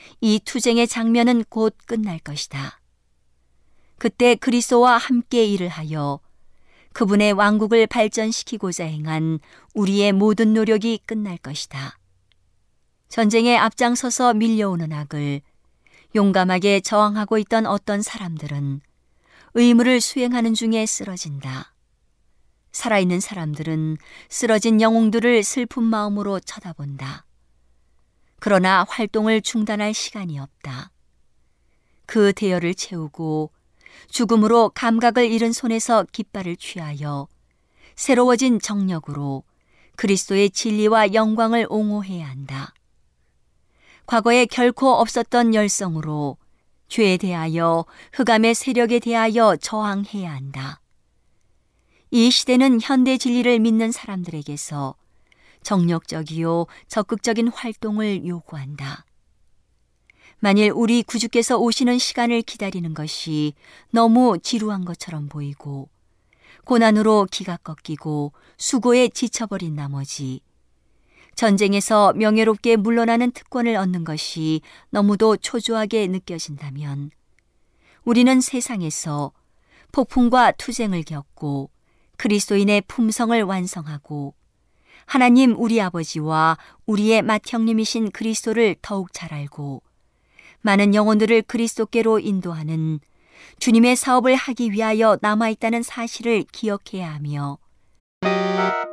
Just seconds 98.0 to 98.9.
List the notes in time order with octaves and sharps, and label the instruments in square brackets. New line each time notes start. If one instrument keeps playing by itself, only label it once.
[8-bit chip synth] F#3 G4 [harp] F4 D#5
[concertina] A#4 E5 F#5